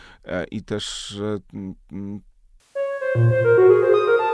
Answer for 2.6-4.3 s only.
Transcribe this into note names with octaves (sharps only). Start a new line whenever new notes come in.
C#5
C5
A#2
C5
A#4
F#4
G#4
C5
D#6
A#4
A5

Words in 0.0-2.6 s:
e, i też e, m, m,